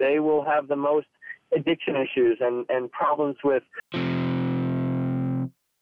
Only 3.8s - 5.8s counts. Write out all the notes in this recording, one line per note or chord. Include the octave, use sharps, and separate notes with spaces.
C3 F3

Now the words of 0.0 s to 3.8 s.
They will have the most addiction issues and, and problems with